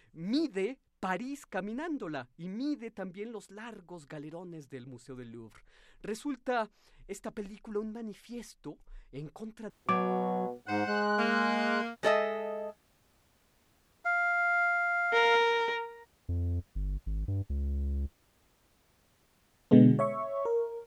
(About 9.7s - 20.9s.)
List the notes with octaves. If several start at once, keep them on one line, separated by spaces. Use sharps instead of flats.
B2 F#3 D6
G#2 C5 F#5
G#3 F#6
A#3
G#3 A4 D#5 E5
F5
A#4
F2
G1
G#1
G2
C#2
B2 D3 G#3 B3
C#5 E5 C#6
A#4